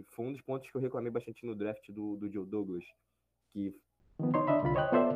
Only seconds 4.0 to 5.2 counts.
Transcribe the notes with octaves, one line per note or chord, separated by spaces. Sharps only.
D#3 F3 B3
D#4 C#5 C6
D4 D#5 E5 B5
C2 D3 F4 B5
C5 C#5 D#5 G5 F#6
B3 F4 A4 C5 D5 E5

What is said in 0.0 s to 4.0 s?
foi um dos pontos que eu reclamei bastante no draft do, do Joe Douglas, que